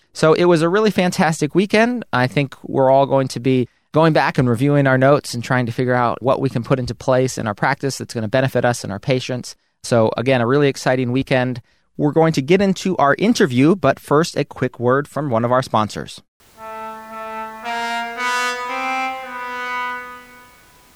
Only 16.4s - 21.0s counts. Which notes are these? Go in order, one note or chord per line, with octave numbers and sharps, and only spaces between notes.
A3
A3
A#3
B3
C4
B3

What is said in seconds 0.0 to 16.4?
So it was a really fantastic weekend. I think we're all going to be going back and reviewing our notes and trying to figure out what we can put into place in our practice that's going to benefit us and our patients. So, again, a really exciting weekend. We're going to get into our interview, but first, a quick word from one of our sponsors.